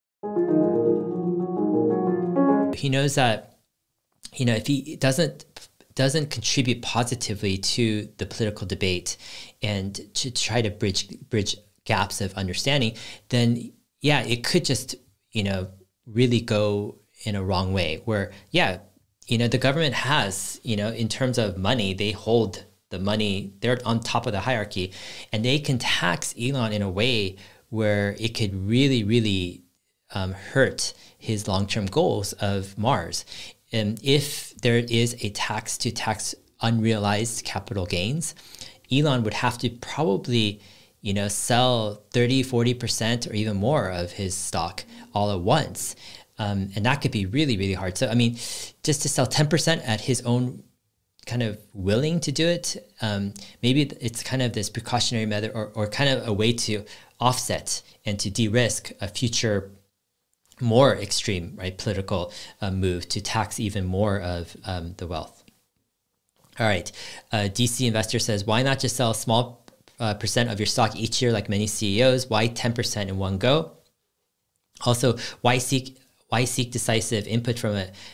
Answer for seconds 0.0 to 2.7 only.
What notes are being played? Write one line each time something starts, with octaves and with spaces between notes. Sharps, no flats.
G#3 G#4
F3 F4
D#3 D#4
G#2 G#3
A#2 A#3
F3
F3
F#3
F3
F#3
G#2 G#3
A#2 A#3
F#3
F3 F4
C#4 C#5
G#3 G#4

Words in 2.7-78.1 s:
He knows that you know, if he doesn't doesn't contribute positively to the political debate and to try to bridge bridge gaps of understanding, then yeah, it could just you know really go in a wrong way. Where yeah, you know, the government has you know in terms of money, they hold the money. They're on top of the hierarchy, and they can tax Elon in a way where it could really really um, hurt his long term goals of Mars. And if there is a tax to tax unrealized capital gains, Elon would have to probably you know sell 30 40% or even more of his stock all at once. Um, and that could be really really hard. So i mean just to sell 10% at his own kind of willing to do it um, maybe it's kind of this precautionary method or, or kind of a way to offset and to de-risk a future more extreme, right, political uh, move to tax even more of um, the wealth. All right, uh, DC investor says, why not just sell a small uh, percent of your stock each year, like many CEOs? Why ten percent in one go? Also, why seek why seek decisive input from an